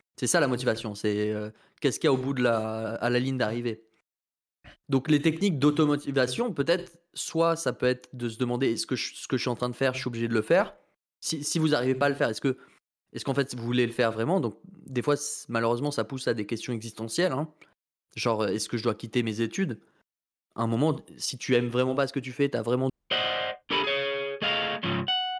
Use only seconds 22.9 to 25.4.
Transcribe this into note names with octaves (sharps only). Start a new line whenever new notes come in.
C5 D5 D#5 F#5
D4 G4 A4 A#4 G#5 B5
G#4 C#5
A3 G#4 D#5 F5
G#2 C#3 F3 F#3
F#5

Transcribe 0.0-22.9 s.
c'est ça la motivation. C'est euh, qu'est-ce qu'il y a au bout de la, à la ligne d'arrivée. Donc les techniques d'automotivation, peut-être, soit ça peut être de se demander est-ce que ce que je suis en train de faire, je suis obligé de le faire? Si, si vous n'arrivez pas à le faire, est-ce que est-ce qu'en fait vous voulez le faire vraiment? Donc des fois, malheureusement, ça pousse à des questions existentielles. Hein. Genre, est-ce que je dois quitter mes études? À un moment, si tu aimes vraiment pas ce que tu fais, tu as vraiment